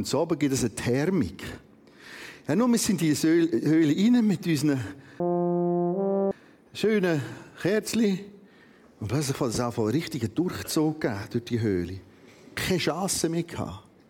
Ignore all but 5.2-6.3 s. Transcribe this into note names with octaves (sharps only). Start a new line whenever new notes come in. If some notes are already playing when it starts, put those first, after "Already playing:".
Already playing: F3
G3